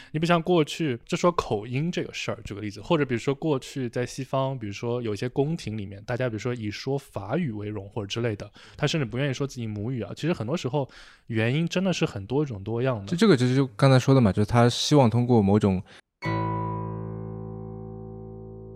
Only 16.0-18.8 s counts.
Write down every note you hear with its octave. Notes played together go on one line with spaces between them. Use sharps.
A1 B5 C#7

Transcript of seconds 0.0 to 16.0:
你比如像过去就说口音这个事儿，举个例子，或者比如说过去在西方，比如说有一些宫廷里面，大家比如说以说法语为荣或者之类的，他甚至不愿意说自己母语啊。其实很多时候原因真的是很多种多样的。就这个就是就刚才说的嘛，就是他希望通过某种